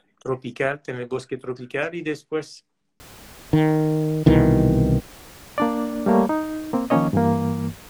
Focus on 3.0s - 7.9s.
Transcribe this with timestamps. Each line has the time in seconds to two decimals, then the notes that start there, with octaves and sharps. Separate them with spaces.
3.53 D#3
4.26 C2 B2 D#3 E3
5.58 A#3 D4 D5
6.06 G3 A3 A#3 C#5
6.29 D#4
6.73 A#3 C4
6.90 D#3 F3 A#3 C#4 C#5 D#5
7.13 G2 E3 A#3